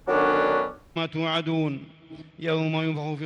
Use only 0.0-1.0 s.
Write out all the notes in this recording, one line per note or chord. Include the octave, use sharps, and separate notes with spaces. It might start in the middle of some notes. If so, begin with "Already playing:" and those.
D3 D#3 F#3 B3 C#4 D4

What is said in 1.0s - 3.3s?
ما توعدون. يوم ينفخ في